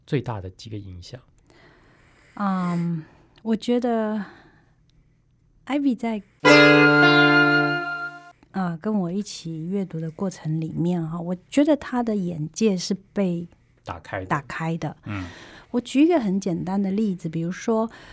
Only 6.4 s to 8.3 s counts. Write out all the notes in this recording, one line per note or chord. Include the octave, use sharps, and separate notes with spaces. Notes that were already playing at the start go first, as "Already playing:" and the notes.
D3 D4 G#4 B4 F6
F4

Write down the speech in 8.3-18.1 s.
啊跟我一起阅读的过程里面哈，我觉得他的眼界是被打开打开的。嗯，我举一个很简单的例子，比如说，